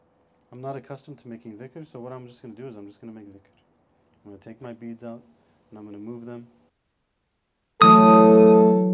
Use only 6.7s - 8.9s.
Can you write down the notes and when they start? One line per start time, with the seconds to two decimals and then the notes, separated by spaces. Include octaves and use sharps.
7.82 E3 F#3 A3 E4 A4 D#6